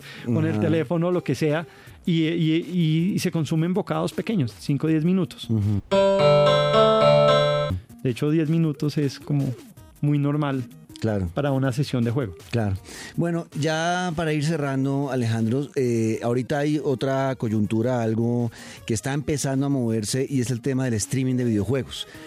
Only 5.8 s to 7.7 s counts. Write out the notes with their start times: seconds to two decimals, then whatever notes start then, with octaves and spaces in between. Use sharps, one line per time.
5.92 G3
6.19 D3
6.46 C4
6.74 A3
7.01 D3
7.28 C4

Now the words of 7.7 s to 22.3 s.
De hecho, 10 minutos es como muy normal Claro. Para una sesión de juego. Claro. Bueno, ya para ir cerrando, Alejandro, eh, ahorita hay otra coyuntura, algo que está empezando a moverse y es el tema del streaming de videojuegos.